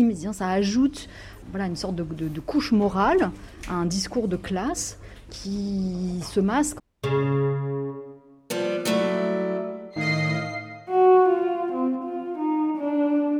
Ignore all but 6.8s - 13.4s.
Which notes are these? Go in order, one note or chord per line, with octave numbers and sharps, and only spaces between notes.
C#3
F3 G3 B3
F#3 G3 A3 E4
A2 D#3 D#5 F5 C7
F#4
F4
C4
F4
D#4
D4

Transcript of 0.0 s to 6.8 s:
mais ça ajoute voilà, une sorte de, couche morale un discours de classe qui se masque